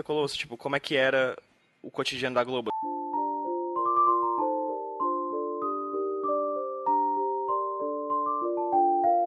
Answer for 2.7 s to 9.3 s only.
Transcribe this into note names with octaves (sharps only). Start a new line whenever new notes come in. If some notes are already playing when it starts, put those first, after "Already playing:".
Already playing: A5
D4 F4 C5
D4 G4 D5 A#5
F4 C5
F4 A#4 D5 C6
D6
D6
F4 A#4 D5 C6
A#5
D#4 A4 C5 A5
G4 A#4 D5
D4 F4 C5 C6
D4 F4 A4 D5
D4 G4 D5 D#6
D#4 G4 A#4 D5
D4 G4 D5 D6
G4 C5
D4 G4 C5 A#5
G4 C5
G4 A#4 D5 C6
D4 A4 D5
D4 A4 D5 C6
D6
F4 A#4 D5
A5
D4 F4 A4 G5
F4 A#4 D5 F5